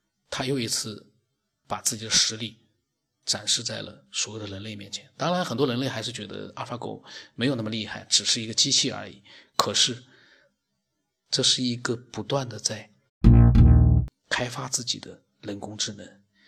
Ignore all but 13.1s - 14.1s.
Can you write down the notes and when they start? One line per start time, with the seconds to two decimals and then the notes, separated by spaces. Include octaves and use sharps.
13.24 A#1 F4
13.55 A#1 D#2